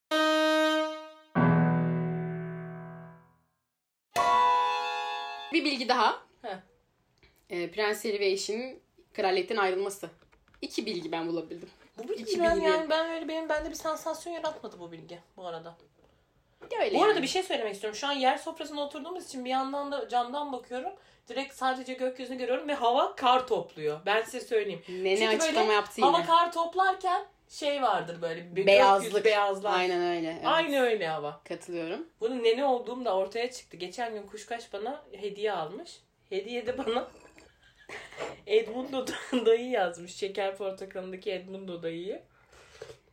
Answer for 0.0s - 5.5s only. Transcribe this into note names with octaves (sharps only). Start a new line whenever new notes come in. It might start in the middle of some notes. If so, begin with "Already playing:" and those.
D#4
B1 E2 B2
G#4 B4 F5 A5 C#6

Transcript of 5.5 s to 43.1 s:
bir bilgi daha. Heh. Ee, Prens Harry ve eşinin kraliyetten ayrılması. İki bilgi ben bulabildim. Bu bilgi İki ben bilgi. yani ben öyle benim bende bir sansasyon yaratmadı bu bilgi bu arada. Ya öyle Bu arada yani. bir şey söylemek istiyorum. Şu an yer sofrasında oturduğumuz için bir yandan da camdan bakıyorum. Direkt sadece gökyüzünü görüyorum ve hava kar topluyor. Ben size söyleyeyim. Nene Çünkü açıklama böyle yaptı yine. Hava kar toplarken şey vardır böyle bir Beyazlık. gökyüzü beyazlar. Aynen öyle. evet. Aynı öyle hava. Katılıyorum. Bunun nene olduğum da ortaya çıktı. Geçen gün Kuşkaş bana hediye almış. Hediye de bana Edmundo dayı yazmış. Şeker portakalındaki Edmundo dayıyı.